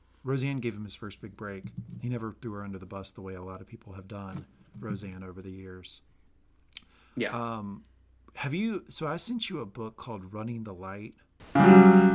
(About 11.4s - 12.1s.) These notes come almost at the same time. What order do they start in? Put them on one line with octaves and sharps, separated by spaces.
C#3 G3 F#3